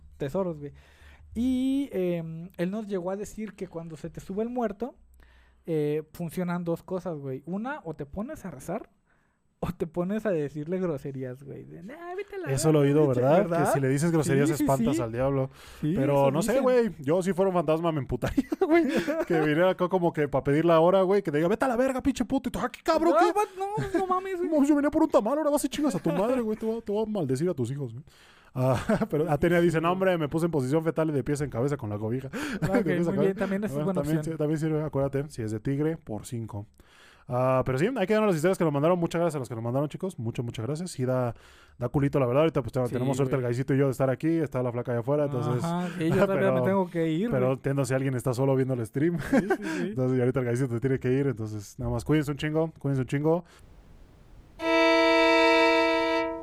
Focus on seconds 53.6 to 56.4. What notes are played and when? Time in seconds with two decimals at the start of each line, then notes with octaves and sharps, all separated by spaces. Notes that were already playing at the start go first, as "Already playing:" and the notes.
54.63 E4 A#4